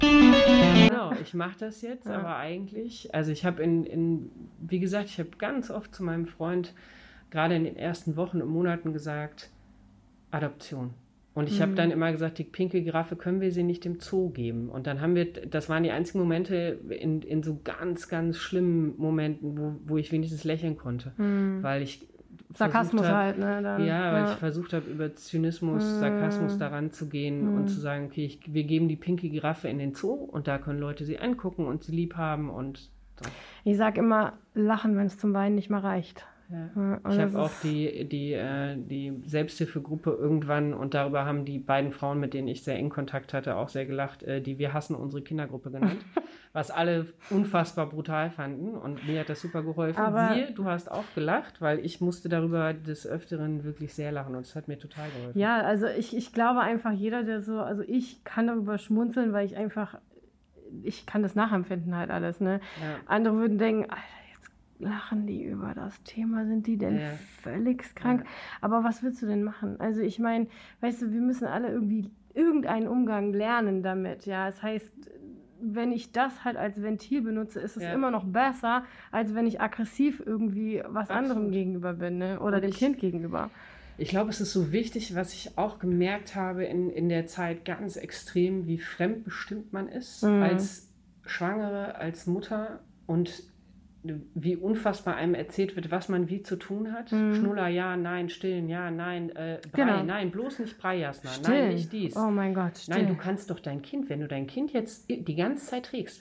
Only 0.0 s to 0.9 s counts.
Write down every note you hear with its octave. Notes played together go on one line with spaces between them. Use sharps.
D4
B3
C#5
B3
F3
A3